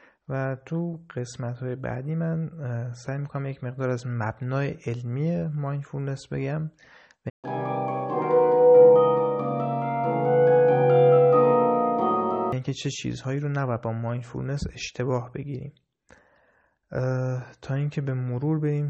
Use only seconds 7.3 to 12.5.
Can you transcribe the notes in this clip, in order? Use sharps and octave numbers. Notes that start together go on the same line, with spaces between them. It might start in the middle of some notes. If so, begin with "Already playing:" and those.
C3 D#3 G3 G#5
D5
C#5
D#3 F#3 B3 C5
A#4
B4
B4
C#3 E3 G#3 A#4
D#5
D5
C#3 F3 A#3 D5
E5
F5
C#3 E3 A3 F5
F#5
G#5
C#3 F#3 B3 G5
F5
E5
D3 F3 A#3 D#5
A2 F#3 A#3 D#5
E5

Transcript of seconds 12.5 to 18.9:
اینکه چه چیزهایی رو نباید با mindfulness اشتباه بگیریم. تا اینکه به مرور بریم